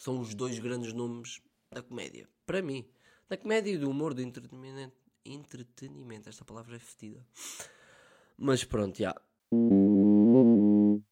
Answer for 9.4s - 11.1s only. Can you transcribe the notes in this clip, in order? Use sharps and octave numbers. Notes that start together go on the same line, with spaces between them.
A#2
G2
G#2
G2
G#2
A#2
C3
A#2
G2
G#2